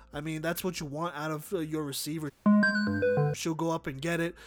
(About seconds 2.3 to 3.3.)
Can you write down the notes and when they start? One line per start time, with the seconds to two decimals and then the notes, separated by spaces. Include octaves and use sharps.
2.46 G#3
2.63 G6
2.75 F#6
2.87 G2
3.02 B4
3.17 D3